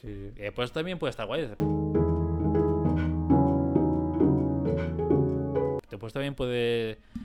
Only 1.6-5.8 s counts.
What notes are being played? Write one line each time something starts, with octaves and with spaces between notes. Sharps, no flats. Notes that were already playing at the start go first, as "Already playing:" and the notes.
Already playing: E2 D#3 G#3 A4
E2 E4 G#4
D#3 G#3
E4 G#4
E2 D#4
C#3 F#3 B3 C#4 E4
E2 D#4 F#4
E4
C#3 F#3 B3 D#4 F#4
E2 A4 C#5
G#4
C#3 G#3 F#4 A4
G#4 B4